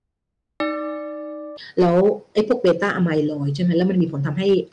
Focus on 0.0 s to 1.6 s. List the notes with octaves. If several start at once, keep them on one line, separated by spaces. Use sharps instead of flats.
D#4 D5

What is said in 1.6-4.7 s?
แล้วไอ้พวกเบต้าอะไมลอยใช่ไหมแล้วมันมีผลทำให้